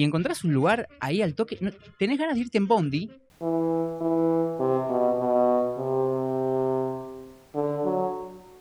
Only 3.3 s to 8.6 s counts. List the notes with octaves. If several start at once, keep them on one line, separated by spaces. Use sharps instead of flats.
E3
E3
C3
B2
B2
C3
D3
F#3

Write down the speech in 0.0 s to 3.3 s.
encontrás un lugar ahí al toque. no- tenés ganas de irte en bondi,